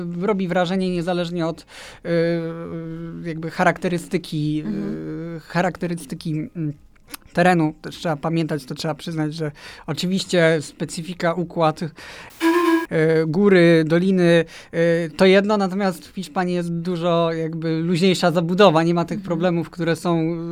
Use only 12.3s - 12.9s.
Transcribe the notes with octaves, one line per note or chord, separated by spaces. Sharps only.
E4
F4
E4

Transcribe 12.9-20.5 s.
góry, doliny y, to jedno, natomiast w Hiszpanii jest dużo jakby luźniejsza zabudowa, nie ma tych mhm. problemów, które są